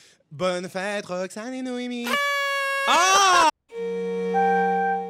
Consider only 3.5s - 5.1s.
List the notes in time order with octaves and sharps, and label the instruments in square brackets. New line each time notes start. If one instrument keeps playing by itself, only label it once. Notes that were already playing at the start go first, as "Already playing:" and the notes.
[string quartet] F#3 A#4
[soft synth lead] G5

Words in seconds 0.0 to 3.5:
Bonne fête, Roxane et Noémie. Ah!